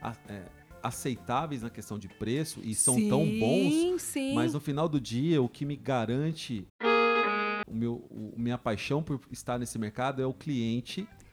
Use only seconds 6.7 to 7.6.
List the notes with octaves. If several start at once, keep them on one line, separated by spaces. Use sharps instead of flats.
A#3 G#4
G#3